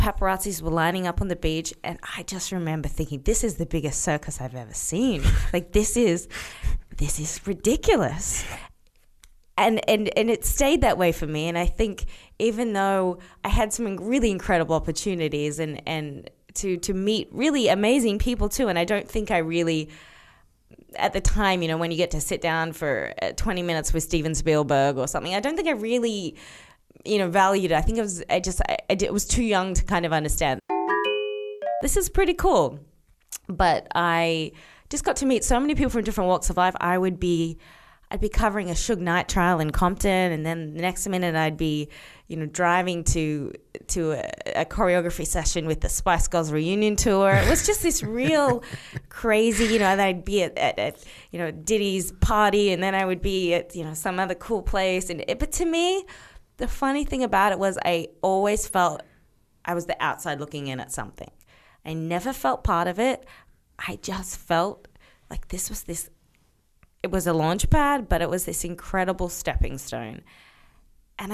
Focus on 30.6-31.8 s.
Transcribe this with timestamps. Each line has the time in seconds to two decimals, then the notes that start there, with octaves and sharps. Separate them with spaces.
30.69 E4 G4 F#5 A5
30.88 F4 G#4 B5 D6 G#6 A#6
31.04 G#4 C5 D#7 F#7
31.62 D5 F5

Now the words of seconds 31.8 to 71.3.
This is pretty cool but i just got to meet so many people from different walks of life. I would be I'd be covering a Suge Knight trial in Compton, and then the next minute I'd be, you know, driving to to a, a choreography session with the Spice Girls reunion tour. It was just this real crazy, you know. And I'd be at, at, at you know Diddy's party, and then I would be at you know some other cool place. And it, but to me, the funny thing about it was I always felt I was the outside looking in at something. I never felt part of it. I just felt like this was this it was a launch pad, but it was this incredible stepping stone. And